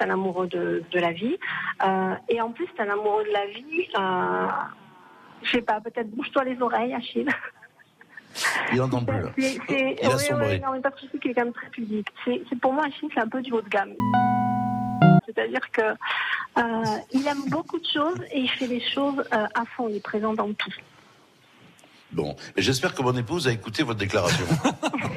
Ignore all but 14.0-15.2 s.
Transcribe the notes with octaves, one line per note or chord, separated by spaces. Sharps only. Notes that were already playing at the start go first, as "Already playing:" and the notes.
Already playing: A#2 G#3 B3 B5
F#5
D#3 F#3 F5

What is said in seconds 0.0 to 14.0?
C'est un amoureux de, la vie, Euh, et en plus c'est un amoureux de la vie. Euh, je sais pas, peut-être bouge-toi les oreilles, Achille. Il n'entend plus. là. C'est, c'est, Il a sombré. non, est quand même très pudique. C'est, c'est pour moi, Achille, c'est un peu du haut de gamme.